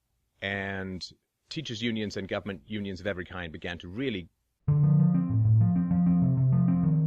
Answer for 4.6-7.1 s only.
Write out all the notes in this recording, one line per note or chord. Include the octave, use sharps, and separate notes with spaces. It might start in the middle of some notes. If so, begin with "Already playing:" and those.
D3
F3
F3
C4
A2
A2
F3
C4
F3
C4
C3
C3
F3
C4
D#3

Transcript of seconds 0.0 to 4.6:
And teachers' unions and government unions of every kind began to really